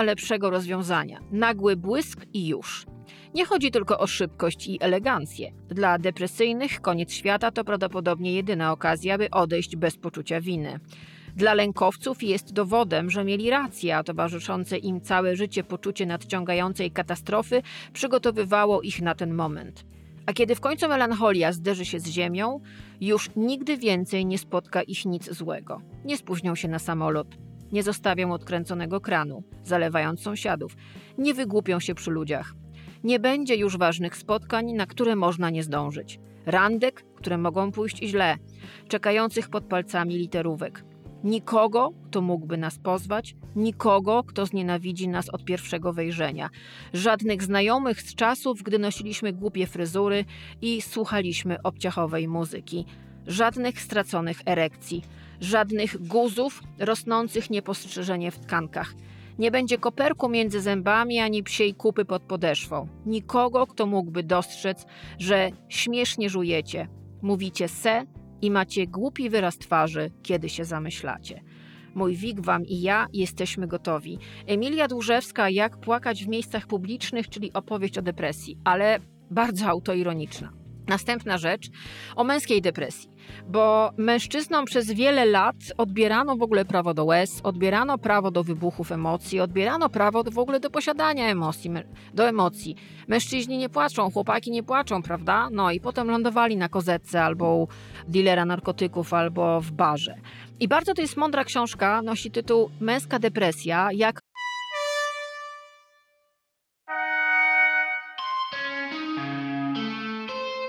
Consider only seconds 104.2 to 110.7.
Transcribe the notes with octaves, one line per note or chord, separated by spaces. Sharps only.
B5
D5
D#4 F#5
C6
C#4
D#4
C#3
A3
C5